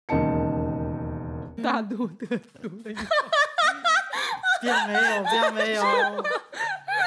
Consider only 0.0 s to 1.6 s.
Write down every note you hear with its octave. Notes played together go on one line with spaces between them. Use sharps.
E1 D#2 C#3 D#4 A5 C#7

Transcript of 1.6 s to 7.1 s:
大度的，并没有，并没有，